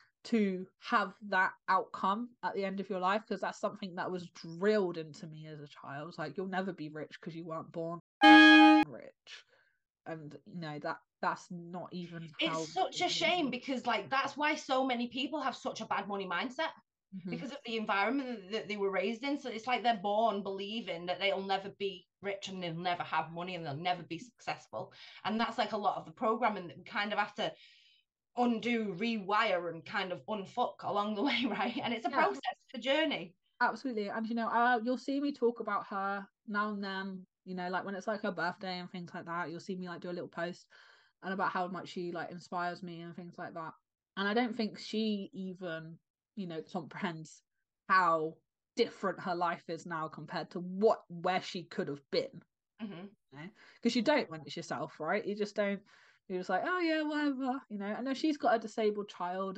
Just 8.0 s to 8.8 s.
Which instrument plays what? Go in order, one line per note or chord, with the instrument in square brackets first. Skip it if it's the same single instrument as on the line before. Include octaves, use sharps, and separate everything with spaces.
[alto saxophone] D#4 [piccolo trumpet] G#5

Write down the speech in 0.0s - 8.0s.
to have that outcome at the end of your life because that's something that was drilled into me as a child like you'll never be rich because you weren't born